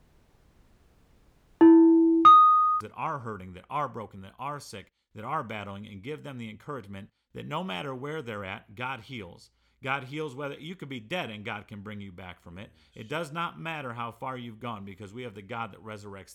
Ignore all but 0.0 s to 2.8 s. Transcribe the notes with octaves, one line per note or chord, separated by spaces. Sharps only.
E4
D#6